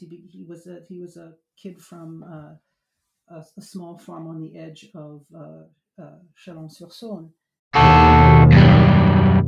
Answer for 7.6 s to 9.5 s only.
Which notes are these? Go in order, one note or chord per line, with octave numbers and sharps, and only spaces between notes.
D#2 B2 F#4 A4
F#2 G3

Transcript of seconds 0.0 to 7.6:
He he was a he was a kid from uh, a, a, small farm on the edge of uh, uh, Chalon-sur-Saône,